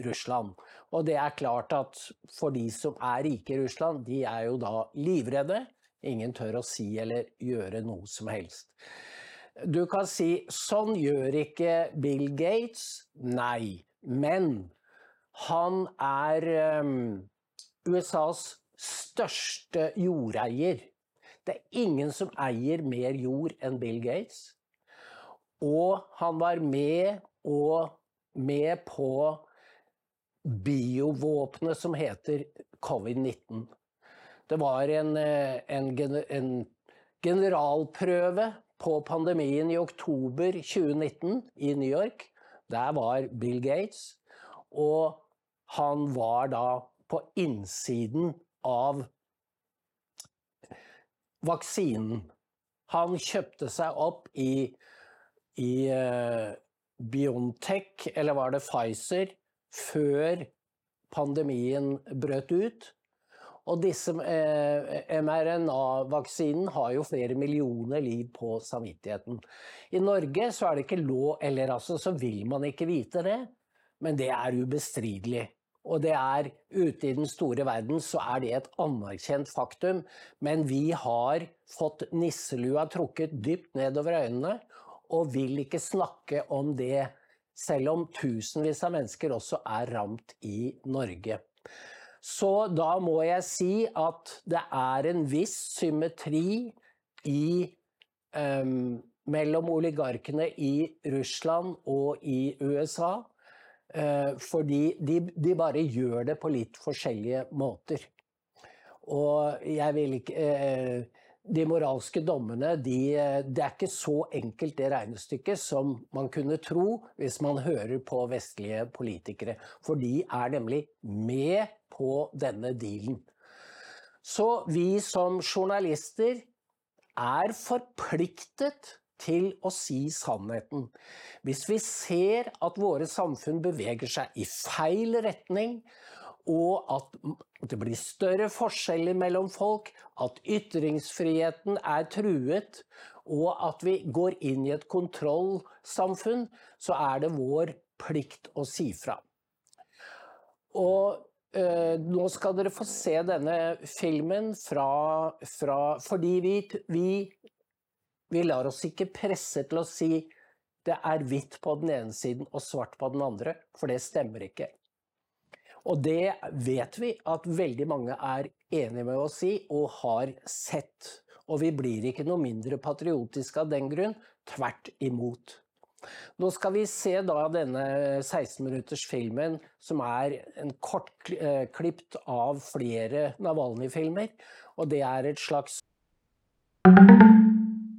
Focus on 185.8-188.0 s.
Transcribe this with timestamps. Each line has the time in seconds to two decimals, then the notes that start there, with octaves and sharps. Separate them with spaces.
186.85 F#3
186.97 G3
187.09 A#3
187.20 A3